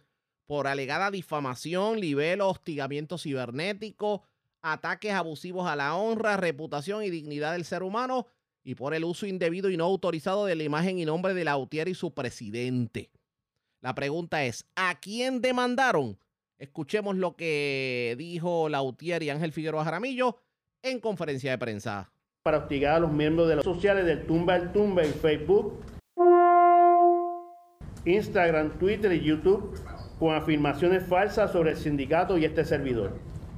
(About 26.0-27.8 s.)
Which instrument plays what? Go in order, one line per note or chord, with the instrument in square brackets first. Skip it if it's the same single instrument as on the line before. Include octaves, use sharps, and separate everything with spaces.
[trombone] F4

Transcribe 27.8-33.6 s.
Instagram, Twitter y YouTube con afirmaciones falsas sobre el sindicato y este servidor.